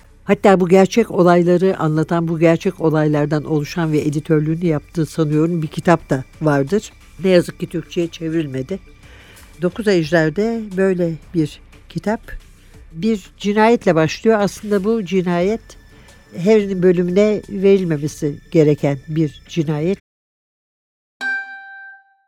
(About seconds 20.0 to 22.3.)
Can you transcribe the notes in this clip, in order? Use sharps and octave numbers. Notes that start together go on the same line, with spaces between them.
G5